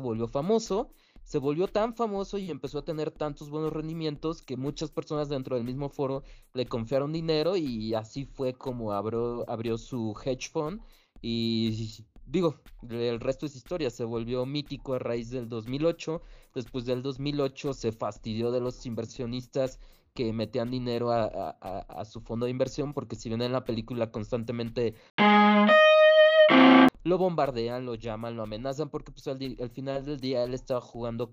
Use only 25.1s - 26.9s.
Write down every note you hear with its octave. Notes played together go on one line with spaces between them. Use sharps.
G#3
D#5
E3 C4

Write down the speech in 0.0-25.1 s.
volvió famoso. Se volvió tan famoso y empezó a tener tantos buenos rendimientos que muchas personas dentro del mismo foro le confiaron dinero y así fue como abrió, abrió su hedge fund y digo, el resto es historia, se volvió mítico a raíz del 2008, después del 2008 se fastidió de los inversionistas que metían dinero a, su fondo de inversión, porque si ven en la película constantemente